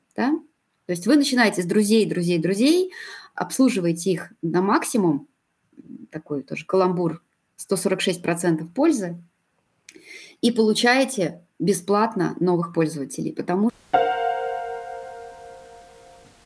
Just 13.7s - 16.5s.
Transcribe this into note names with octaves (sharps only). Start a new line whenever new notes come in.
A#4 C5 F5 F#5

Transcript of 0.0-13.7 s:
Да? То есть вы начинаете с друзей, друзей, друзей, обслуживаете их на максимум, такой тоже каламбур, 146% пользы, и получаете бесплатно новых пользователей, потому